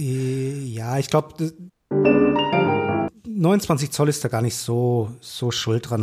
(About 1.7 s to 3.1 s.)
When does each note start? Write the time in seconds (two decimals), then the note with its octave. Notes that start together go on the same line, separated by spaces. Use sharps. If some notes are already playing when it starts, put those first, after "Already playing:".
1.91 D3 G3
2.04 C#2 D3 G#3 B3 D5 E7
2.36 A#5 F7
2.52 D3 F3 G3 F5 D7
2.65 G#2 A#4 G5
2.88 G#1 E4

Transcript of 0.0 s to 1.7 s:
Äh, Ja, ich glaube,